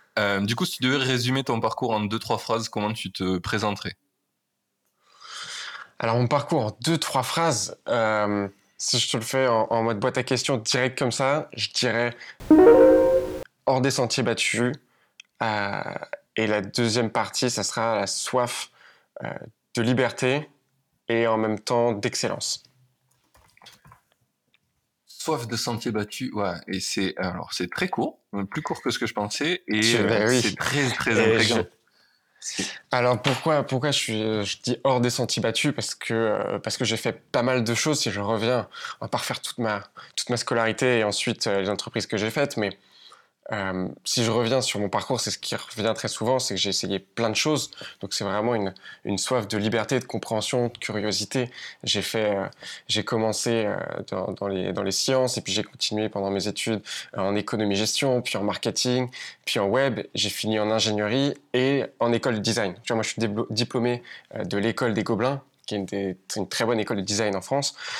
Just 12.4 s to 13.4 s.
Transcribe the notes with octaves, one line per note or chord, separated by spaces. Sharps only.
D#4
F#4
A#4
C5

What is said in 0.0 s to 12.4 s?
Euh, du coup, si tu devais résumer ton parcours en deux trois phrases, comment tu te présenterais? Alors mon parcours en deux trois phrases, euh, si je te le fais en, mode boîte à questions direct comme ça, je dirais